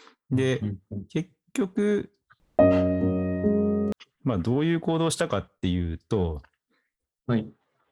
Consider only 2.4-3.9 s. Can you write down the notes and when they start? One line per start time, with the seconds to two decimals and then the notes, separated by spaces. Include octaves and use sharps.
2.59 F#2 D#5
3.01 F#2
3.44 G#3